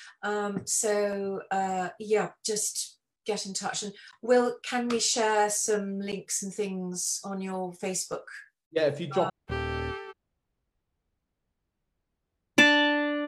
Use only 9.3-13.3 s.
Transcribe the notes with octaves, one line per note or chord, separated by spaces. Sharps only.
D#1 G4 A4
D4 D5 A5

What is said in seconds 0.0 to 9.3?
Um, so uh, yeah, just get in touch and will can we share some links and things on your Facebook? Yeah, if you drop